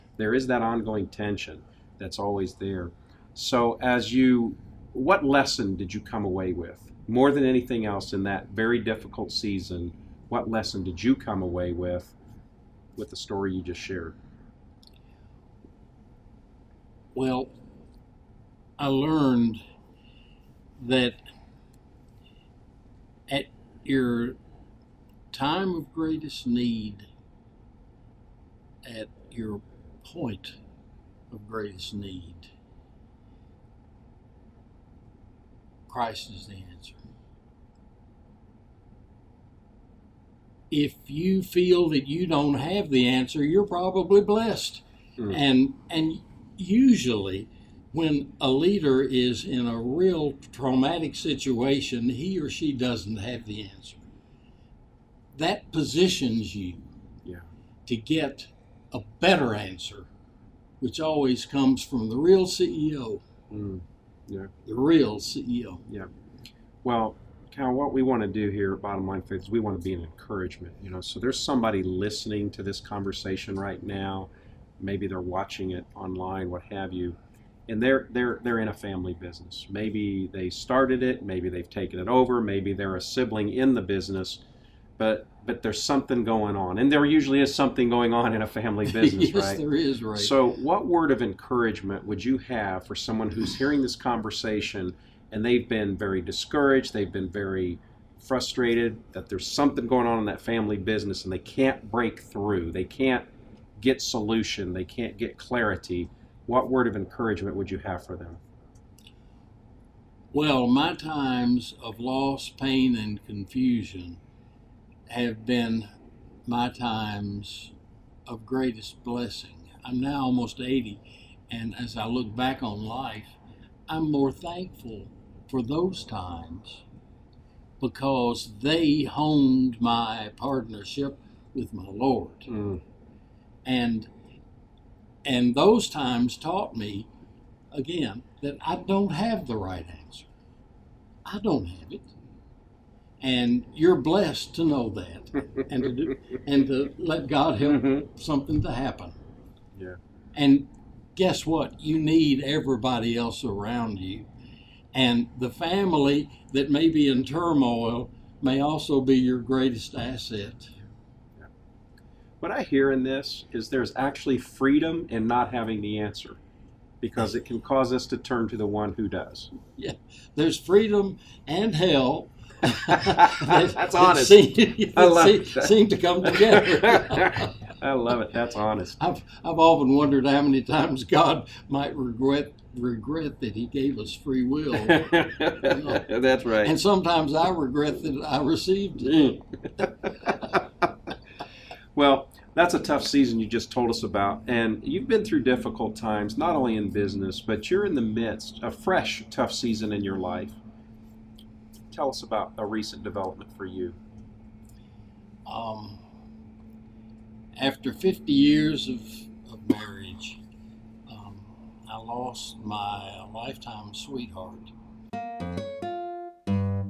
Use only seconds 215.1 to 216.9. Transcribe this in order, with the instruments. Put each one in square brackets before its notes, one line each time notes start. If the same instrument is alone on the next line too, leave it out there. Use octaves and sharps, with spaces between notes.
[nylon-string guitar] A#3
F2
C#5
F4
G2